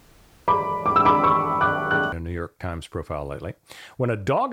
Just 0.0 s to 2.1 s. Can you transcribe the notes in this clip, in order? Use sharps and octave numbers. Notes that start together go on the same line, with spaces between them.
B5 D6
D6
E6
B5 D6
C#6 E6
D6 F#6
F#6